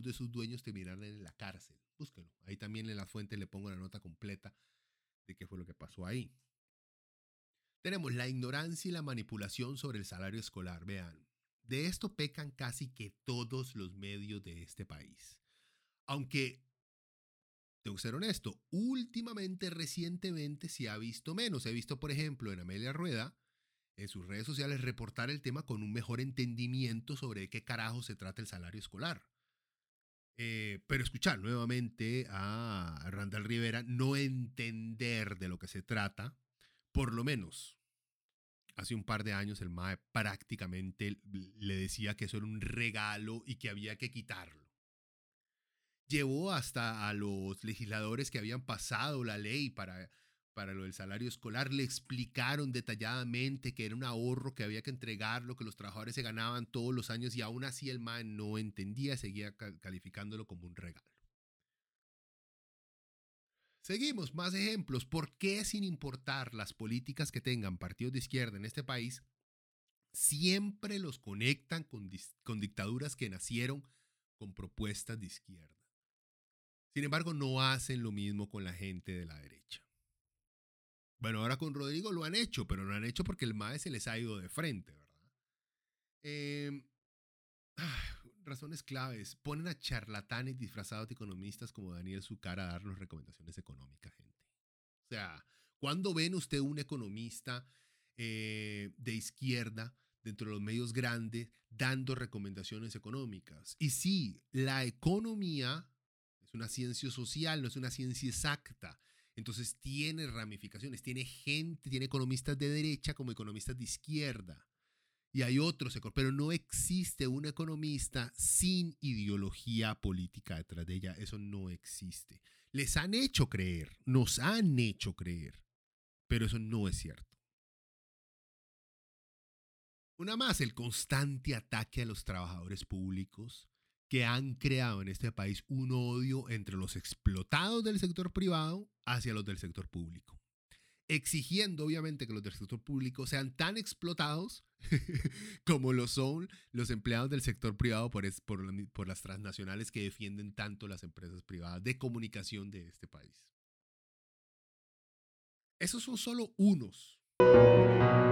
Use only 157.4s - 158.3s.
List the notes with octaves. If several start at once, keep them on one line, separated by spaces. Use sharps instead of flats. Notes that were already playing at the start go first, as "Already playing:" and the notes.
Already playing: B2 F#3 B4
A#2
F#3
B2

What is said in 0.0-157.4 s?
de sus dueños terminaran en la cárcel. Búsquenlo. Ahí también en la fuente le pongo la nota completa de qué fue lo que pasó ahí. Tenemos la ignorancia y la manipulación sobre el salario escolar. Vean, de esto pecan casi que todos los medios de este país. Aunque, tengo que ser honesto, últimamente, recientemente se ha visto menos. He visto, por ejemplo, en Amelia Rueda, en sus redes sociales reportar el tema con un mejor entendimiento sobre de qué carajo se trata el salario escolar. Eh, pero escuchar nuevamente a Randall Rivera no entender de lo que se trata, por lo menos hace un par de años el MAE prácticamente le decía que eso era un regalo y que había que quitarlo. Llevó hasta a los legisladores que habían pasado la ley para para lo del salario escolar, le explicaron detalladamente que era un ahorro que había que entregarlo, que los trabajadores se ganaban todos los años y aún así el MAE no entendía, seguía calificándolo como un regalo. Seguimos, más ejemplos. ¿Por qué sin importar las políticas que tengan partidos de izquierda en este país, siempre los conectan con, con dictaduras que nacieron con propuestas de izquierda? Sin embargo, no hacen lo mismo con la gente de la derecha. Bueno, ahora con Rodrigo lo han hecho, pero lo han hecho porque el MAE se les ha ido de frente, ¿verdad? Em, razones claves. Ponen a charlatanes disfrazados de economistas como Daniel Zucar a darnos recomendaciones económicas, gente. O sea, ¿cuándo ven usted un economista eh, de izquierda dentro de los medios grandes dando recomendaciones económicas? Y sí, la economía es una ciencia social, no es una ciencia exacta. Entonces tiene ramificaciones, tiene gente, tiene economistas de derecha como economistas de izquierda. Y hay otros, pero no existe un economista sin ideología política detrás de ella. Eso no existe. Les han hecho creer, nos han hecho creer, pero eso no es cierto. Una más, el constante ataque a los trabajadores públicos que han creado en este país un odio entre los explotados del sector privado hacia los del sector público. Exigiendo, obviamente, que los del sector público sean tan explotados como lo son los empleados del sector privado por, las transnacionales que defienden tanto las empresas privadas de comunicación de este país. Esos son solo unos